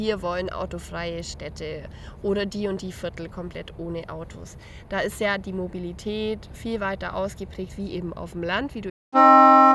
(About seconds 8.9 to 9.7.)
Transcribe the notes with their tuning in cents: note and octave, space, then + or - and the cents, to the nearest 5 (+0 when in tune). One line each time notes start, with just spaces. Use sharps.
C4 +30 D#4 -5